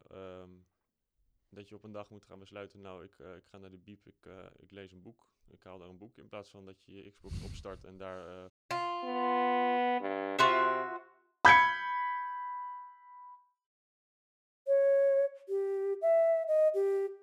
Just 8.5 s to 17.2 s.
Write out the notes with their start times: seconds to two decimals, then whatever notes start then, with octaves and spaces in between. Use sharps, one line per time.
8.71 F4
9.04 B3
10.01 G2
10.39 C3 F4 F#4 E5
11.45 B5 G6 G#6 C#7
14.67 C#5
15.49 G4
16.02 E5
16.48 D#5
16.75 G4